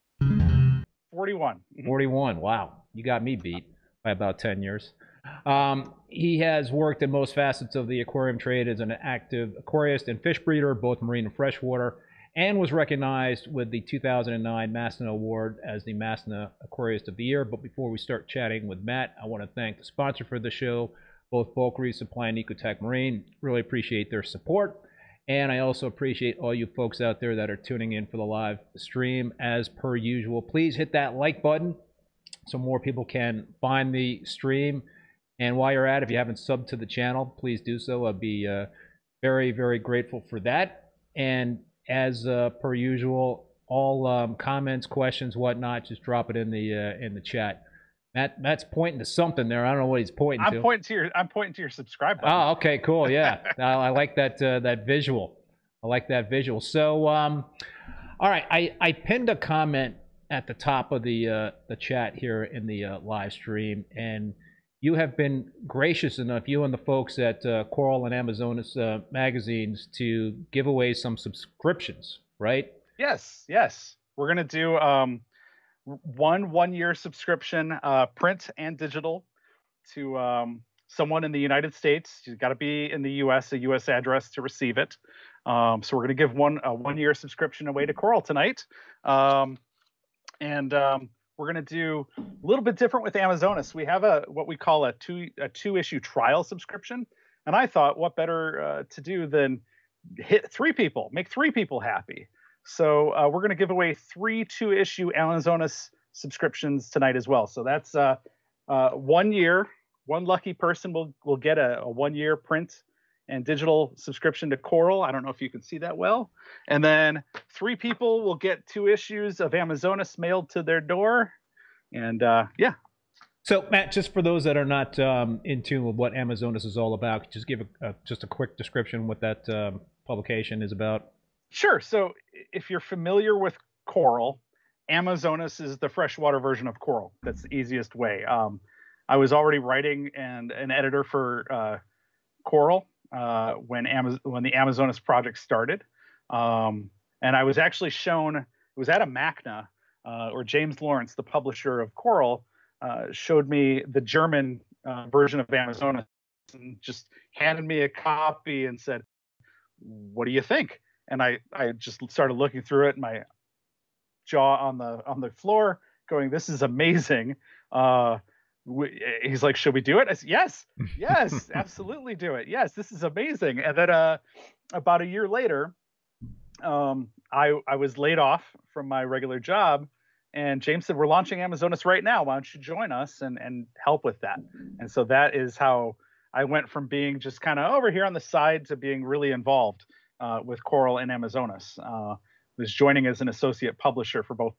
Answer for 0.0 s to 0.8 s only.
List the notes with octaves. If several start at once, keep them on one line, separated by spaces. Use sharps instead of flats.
C#3
G#3
E2
C3